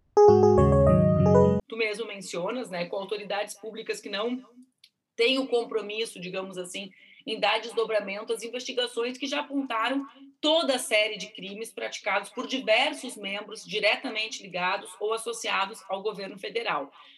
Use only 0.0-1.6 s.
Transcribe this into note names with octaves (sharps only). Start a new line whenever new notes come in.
G#4
G#2 G#3 F#4
G#4
D#2 C#3 G#3 C#5
C#5
G#2 D#3 F#3 D#5
F#2 C#3 F#3
G#4
B4
G#3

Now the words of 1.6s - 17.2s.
tu mesmo mencionas, né, com autoridades públicas que não têm o compromisso, digamos assim, em dar desdobramento às investigações que já apontaram toda a série de crimes praticados por diversos membros diretamente ligados ou associados ao governo federal.